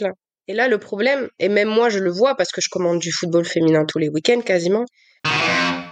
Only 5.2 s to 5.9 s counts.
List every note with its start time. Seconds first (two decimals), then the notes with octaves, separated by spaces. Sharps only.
5.25 D#3
5.30 B2
5.36 D#3
5.41 E3
5.46 F2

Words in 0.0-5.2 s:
là. Et là, le problème, et même moi je le vois parce que je commande du football féminin tous les week-ends quasiment,